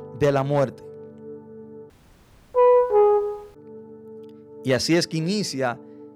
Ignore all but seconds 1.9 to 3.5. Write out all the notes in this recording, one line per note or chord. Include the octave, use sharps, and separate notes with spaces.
B4
G#4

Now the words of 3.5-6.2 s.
Y así es que inicia